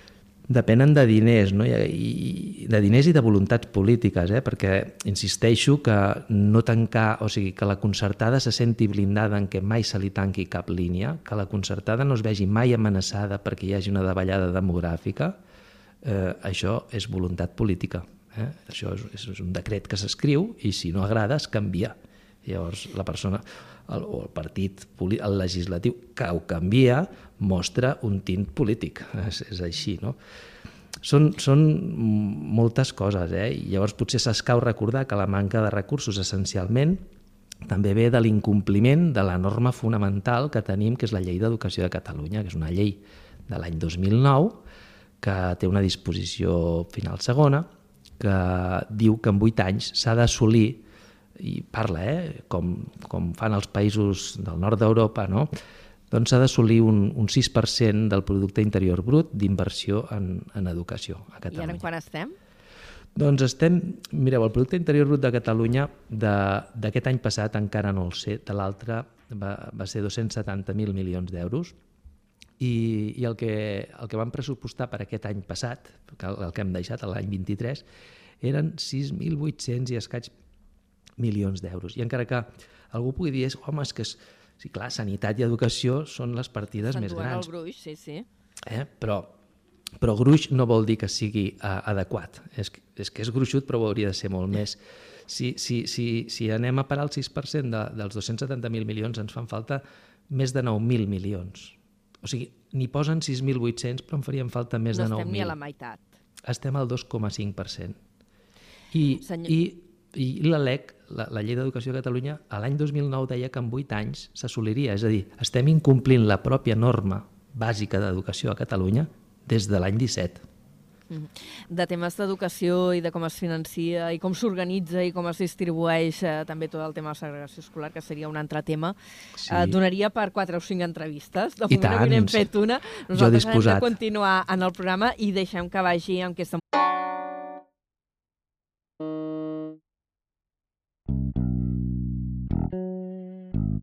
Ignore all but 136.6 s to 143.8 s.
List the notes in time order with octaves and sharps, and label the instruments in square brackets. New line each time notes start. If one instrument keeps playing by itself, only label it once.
[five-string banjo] F#3 C#4 D4 F#4 D5
[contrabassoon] D#3
[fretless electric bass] C2
B1
E1
F#3
G#1